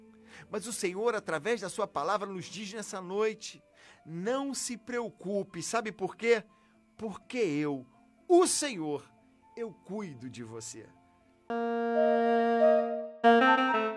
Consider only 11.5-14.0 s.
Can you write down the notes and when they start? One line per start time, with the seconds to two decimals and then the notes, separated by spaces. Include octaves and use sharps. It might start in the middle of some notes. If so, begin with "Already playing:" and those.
Already playing: A#3
11.95 D#5
12.60 D#5
13.24 A#3 F5
13.41 C4
13.46 A5
13.57 C4
13.68 A#5
13.73 A3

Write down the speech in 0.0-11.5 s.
Mas o Senhor, através da Sua palavra, nos diz nessa noite: não se preocupe, sabe por quê? Porque eu, o Senhor, eu cuido de você.